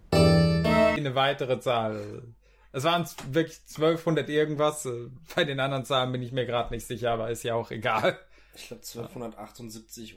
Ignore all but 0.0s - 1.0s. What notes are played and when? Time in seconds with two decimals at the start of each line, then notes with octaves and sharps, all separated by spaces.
0.13 E2 G2 E3 G3 A4 D5
0.65 A3 D#4 E5